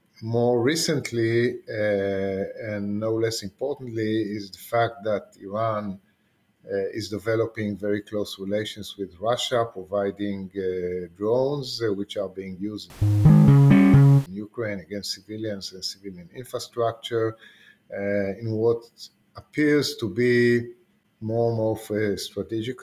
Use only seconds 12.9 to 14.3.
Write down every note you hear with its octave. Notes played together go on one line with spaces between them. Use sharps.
G#2
D#3 G#3
C#3
G3 C#4
C#3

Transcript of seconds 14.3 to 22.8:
in Ukraine against civilians and civilian infrastructure in what appears to be more and more a strategic